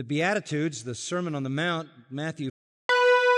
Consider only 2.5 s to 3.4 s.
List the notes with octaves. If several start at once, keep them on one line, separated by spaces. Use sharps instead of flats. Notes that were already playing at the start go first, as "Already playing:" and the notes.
B4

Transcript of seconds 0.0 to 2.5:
the Beatitudes, the Sermon on the Mount, Matthew